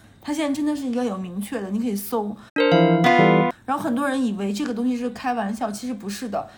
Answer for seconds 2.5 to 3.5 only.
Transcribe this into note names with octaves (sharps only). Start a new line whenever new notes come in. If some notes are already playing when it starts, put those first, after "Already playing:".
D4 A#4 C5
E3 F3 E4 F5
B3 F4
E3 G3 A4